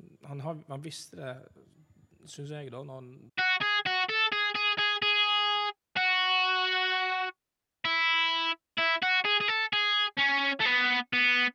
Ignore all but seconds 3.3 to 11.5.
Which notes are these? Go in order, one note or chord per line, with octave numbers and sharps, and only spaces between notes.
F#4
G#4
F#4
A4
G#4
G#4
G#4
G#4
F#4
E4
E4
F#4
G#4
G#4
A4
G#4
C#4
A3
B3
B3